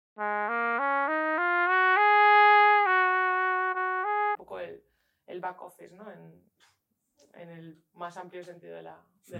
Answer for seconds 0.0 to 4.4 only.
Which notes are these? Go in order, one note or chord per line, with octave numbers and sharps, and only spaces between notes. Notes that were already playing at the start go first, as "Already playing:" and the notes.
G#3
A#3
C#4
D#4
F4
F#4
G#4
F#4
F#4
G#4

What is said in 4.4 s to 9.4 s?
poco el, el back office, ¿no? En el más amplio sentido de la, de